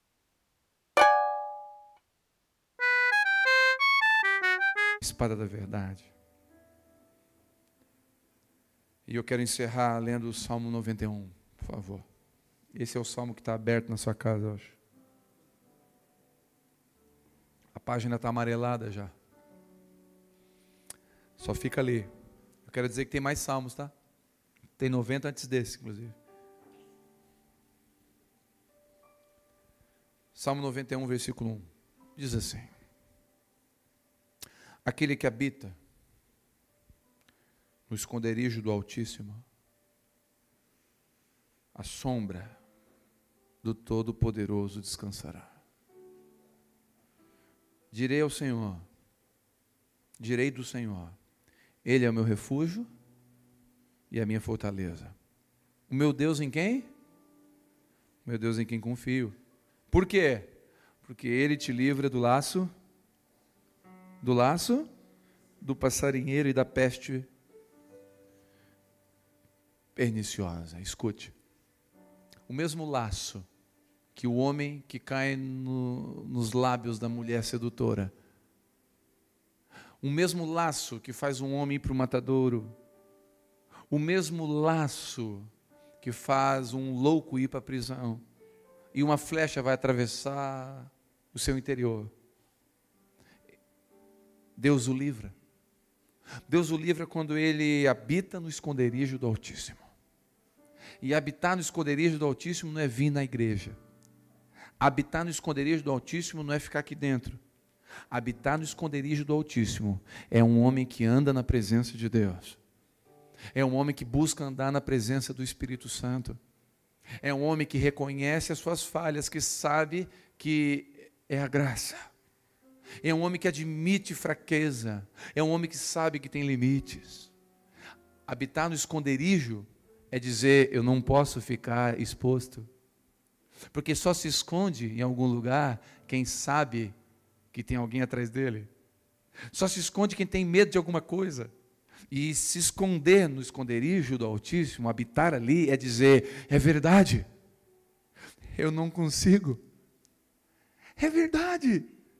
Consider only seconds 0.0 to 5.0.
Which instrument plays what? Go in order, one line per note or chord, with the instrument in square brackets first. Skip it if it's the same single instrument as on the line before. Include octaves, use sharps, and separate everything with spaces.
[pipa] D5 F#5 G#5
[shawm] B4
G#5
G5
C5
C#6
A5
G4
F#4
G5
G#4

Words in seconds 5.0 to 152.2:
espada da verdade. E eu quero encerrar lendo o Salmo 91, por favor. Esse é o salmo que está aberto na sua casa, eu acho. A página está amarelada já. Só fica ali. Eu quero dizer que tem mais salmos, tá? Tem 90 antes desse, inclusive. Salmo 91, versículo 1. Diz assim: Aquele que habita no esconderijo do Altíssimo, a sombra do Todo-Poderoso descansará. Direi ao Senhor, direi do Senhor, Ele é o meu refúgio e a minha fortaleza. O meu Deus em quem? O meu Deus em quem confio. Por quê? Porque ele te livra do laço, do laço, do passarinheiro e da peste perniciosa. Escute. O mesmo laço que o homem que cai no, nos lábios da mulher sedutora, O mesmo laço que faz um homem ir para o matadouro, o mesmo laço que faz um louco ir para a prisão, e uma flecha vai atravessar o seu interior. Deus o livra. Deus o livra quando ele habita no esconderijo do Altíssimo. E habitar no esconderijo do Altíssimo não é vir na igreja. Habitar no esconderijo do Altíssimo não é ficar aqui dentro. Habitar no esconderijo do Altíssimo é um homem que anda na presença de Deus. É um homem que busca andar na presença do Espírito Santo. É um homem que reconhece as suas falhas, que sabe que é a graça. É um homem que admite fraqueza. É um homem que sabe que tem limites. Habitar no esconderijo é dizer: eu não posso ficar exposto. Porque só se esconde em algum lugar quem sabe que tem alguém atrás dele. Só se esconde quem tem medo de alguma coisa. E se esconder no esconderijo do Altíssimo, habitar ali, é dizer: é verdade, eu não consigo. É verdade.